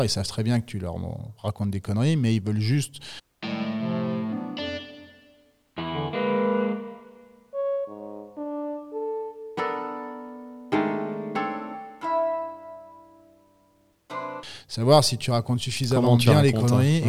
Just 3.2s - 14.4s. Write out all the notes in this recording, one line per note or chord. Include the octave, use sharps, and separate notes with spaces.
A2 D#3 G3 G#3
C3 F3
F#3 B3 D4
F2 D4
E2 E3 E4
D3
G#3 A#3 B4
C#5
G#2
D4
A4
B3 D4 A4 A#4
D#3 G#3 A3 D4
C4 D4 A4 C#5
G2 E4 E5
C3 F#3 D4 B4 C5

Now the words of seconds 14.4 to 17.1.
savoir si tu racontes suffisamment bien les conneries, hein.